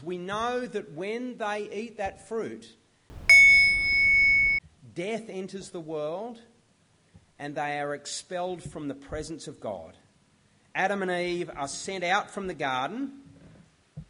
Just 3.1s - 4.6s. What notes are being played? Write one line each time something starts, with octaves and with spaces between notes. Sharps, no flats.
C#7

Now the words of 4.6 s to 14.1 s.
death enters the world and they are expelled from the presence of God. Adam and Eve are sent out from the garden,